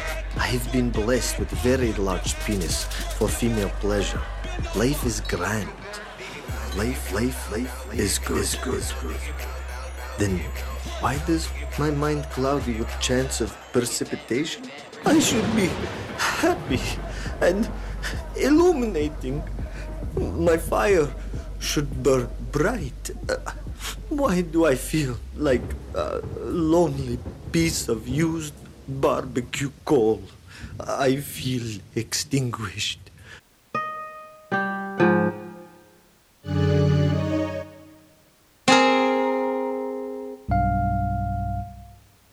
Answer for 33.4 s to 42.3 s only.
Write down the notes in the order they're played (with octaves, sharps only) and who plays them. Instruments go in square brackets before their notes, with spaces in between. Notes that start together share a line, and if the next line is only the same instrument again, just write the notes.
[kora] D#5
G3 G4
G#2 F3 F#5
[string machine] F#2 D3 G#4 D5 F#6
D#4 C#5 D#5
[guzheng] C4 G#4 A#4
[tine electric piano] B1 G2 F5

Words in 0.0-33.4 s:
I have been blessed with very large penis for female pleasure. Life is grand. Life, life, life is good. Is good. Is good. Then why does my mind cloudy with chance of precipitation? I should be happy and illuminating. My fire should burn bright. Uh, why do I feel like a lonely piece of used barbecue coal? I feel extinguished,